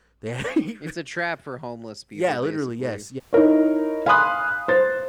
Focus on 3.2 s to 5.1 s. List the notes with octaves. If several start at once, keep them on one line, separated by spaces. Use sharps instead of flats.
D#4 E4 A#4 C#5
F5 G#5 B5 C6 D#6 F#6
C5 A6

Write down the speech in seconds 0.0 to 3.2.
They It's a trap for homeless people. yeah, literally, basically.